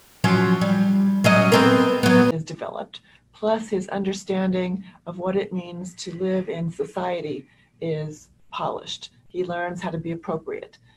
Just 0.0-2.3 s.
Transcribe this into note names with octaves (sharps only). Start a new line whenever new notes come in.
F3 F#3 C#4
G3
F#3 C#4 D#5
B3 C4 A#4
F#3 B3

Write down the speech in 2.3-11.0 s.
is developed, plus his understanding of what it means to live in society is polished. He learns how to be appropriate.